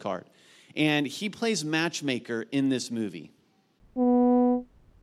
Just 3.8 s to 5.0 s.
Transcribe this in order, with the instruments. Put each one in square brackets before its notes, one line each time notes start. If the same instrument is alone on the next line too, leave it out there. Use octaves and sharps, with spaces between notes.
[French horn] B3